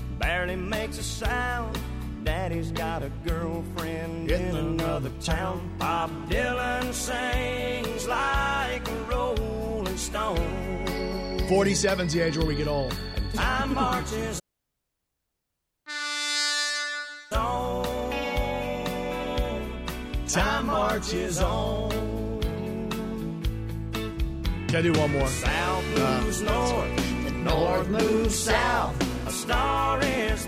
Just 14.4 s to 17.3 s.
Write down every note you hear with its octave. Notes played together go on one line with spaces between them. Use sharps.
D4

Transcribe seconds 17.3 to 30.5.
on. Time marches on. Can I do one more? South uh, moves north, north moves south. A star is